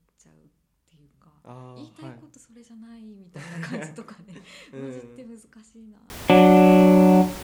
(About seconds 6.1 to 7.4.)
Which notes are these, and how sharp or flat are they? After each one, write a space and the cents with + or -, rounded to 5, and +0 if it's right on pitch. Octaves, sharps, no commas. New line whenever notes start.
F#3 +0 D4 +5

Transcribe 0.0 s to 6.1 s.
ちゃうっていうか言いたいことそれじゃないみたいな感じとかね、はい、 文字って難しいな。